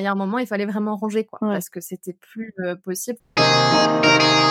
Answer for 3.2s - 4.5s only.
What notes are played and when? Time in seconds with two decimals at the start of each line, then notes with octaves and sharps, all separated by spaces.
3.37 C3 D#3 A#3 D#4 G#4
3.71 C3 D#3 A#3 D#4
4.04 C3 D#3 A#3 D#4 A#4
4.20 G#4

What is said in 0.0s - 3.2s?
y a un moment il fallait vraiment ranger quoi. Parce que c'était plus euh, possible.